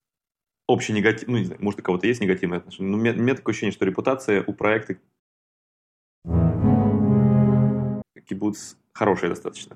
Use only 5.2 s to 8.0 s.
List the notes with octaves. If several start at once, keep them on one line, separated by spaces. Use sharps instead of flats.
E2 A2 D#3 E3
G#1 C#3 G#3 A3 B3
F2 C3 G#3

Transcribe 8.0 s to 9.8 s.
кибуц хорошая достаточно.